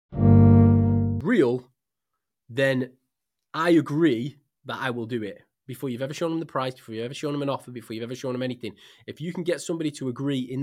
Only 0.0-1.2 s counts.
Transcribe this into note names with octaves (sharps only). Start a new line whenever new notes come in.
G1 A#3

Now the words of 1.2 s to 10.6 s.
real, then I agree that I will do it before you've ever shown them the price, before you've ever shown them an offer, before you've ever shown them anything. If you can get somebody to agree in